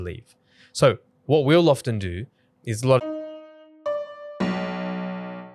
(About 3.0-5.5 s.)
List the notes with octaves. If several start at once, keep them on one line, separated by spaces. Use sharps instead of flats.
D#4
D5
B1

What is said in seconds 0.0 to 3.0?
leave. So what we'll often do is a lot